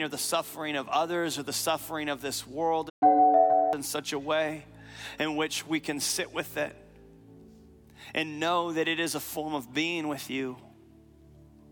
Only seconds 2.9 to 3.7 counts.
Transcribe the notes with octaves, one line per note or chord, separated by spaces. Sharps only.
D4 A4 C#5 F#5
F#5
E5
F#5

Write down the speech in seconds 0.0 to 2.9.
or the suffering of others or the suffering of this world